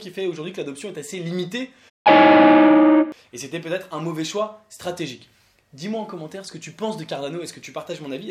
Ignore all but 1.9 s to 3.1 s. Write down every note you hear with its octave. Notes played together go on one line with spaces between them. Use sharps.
D#4 E4 C#5 D#5 G#5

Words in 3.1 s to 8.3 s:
et c'était peut-être un mauvais choix stratégique. Dis-moi en commentaire ce que tu penses de Cardano, est-ce que tu partages mon avis,